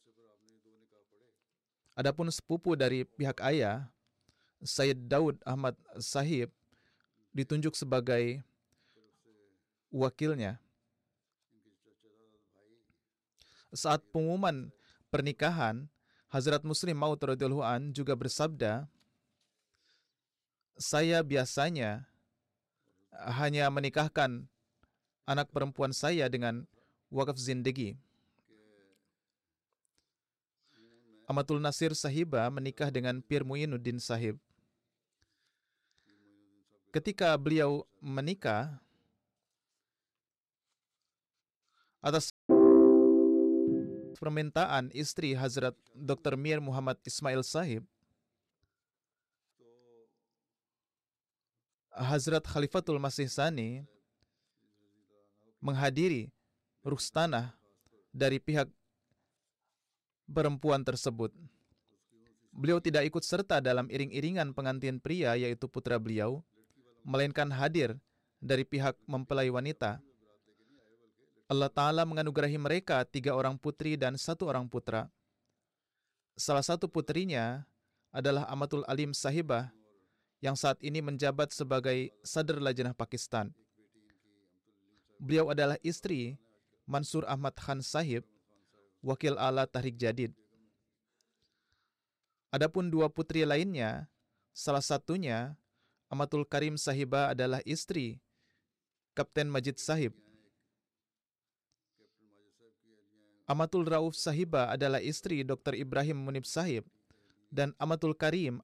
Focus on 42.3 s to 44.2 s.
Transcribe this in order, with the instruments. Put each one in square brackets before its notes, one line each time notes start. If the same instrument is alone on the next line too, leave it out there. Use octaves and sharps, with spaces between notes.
[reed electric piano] C4 E4 G4 C5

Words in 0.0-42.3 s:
Adapun sepupu dari pihak ayah, Sayyid Daud Ahmad Sahib, ditunjuk sebagai wakilnya. Saat pengumuman pernikahan, Hazrat Muslim Maud radhiyallahu juga bersabda, "Saya biasanya hanya menikahkan anak perempuan saya dengan wakaf zindagi." Amatul Nasir Sahiba menikah dengan Pir Muinuddin Sahib. Ketika beliau menikah, atas